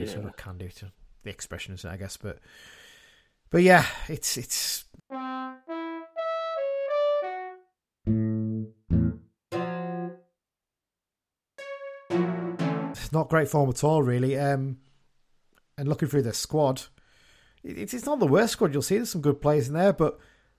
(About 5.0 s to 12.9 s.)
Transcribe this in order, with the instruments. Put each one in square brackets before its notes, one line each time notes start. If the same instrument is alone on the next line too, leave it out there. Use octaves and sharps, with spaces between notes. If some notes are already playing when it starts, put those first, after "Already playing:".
[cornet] C4
E4
E5
C#5
D5
F#4
[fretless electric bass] A2
E2 A2
[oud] F3 F#3
[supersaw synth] C#5
A#2 F3 F#3 E4 F#4
D3 E3 A3 C4 C#4